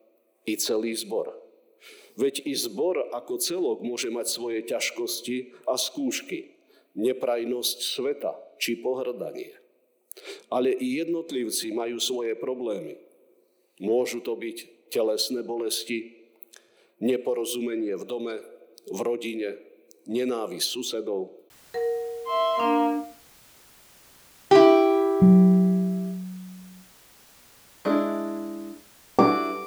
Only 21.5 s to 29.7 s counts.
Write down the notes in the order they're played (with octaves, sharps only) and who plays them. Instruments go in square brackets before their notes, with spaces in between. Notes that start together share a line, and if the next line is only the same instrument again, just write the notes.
[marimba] A#4 F#5
[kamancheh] E5 C6
[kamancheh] A#3 [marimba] D4
[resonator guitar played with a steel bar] E4 G4
[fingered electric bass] F#3
[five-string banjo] G#3 D4 E4
[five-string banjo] D4 E4 F#4 [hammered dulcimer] D6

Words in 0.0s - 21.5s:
i celý zbor. Veď i zbor ako celok môže mať svoje ťažkosti a skúšky, neprajnosť sveta či pohrdanie. Ale i jednotlivci majú svoje problémy, Môžu to byť telesné bolesti, neporozumenie v dome, v rodine, nenávisť susedov,